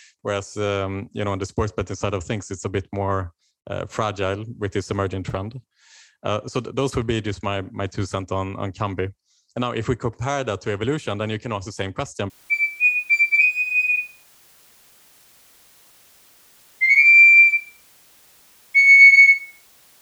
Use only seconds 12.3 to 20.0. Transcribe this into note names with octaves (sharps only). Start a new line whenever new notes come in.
D7
D#7
D7
D7
D#7
C7
C#7
D7
C#7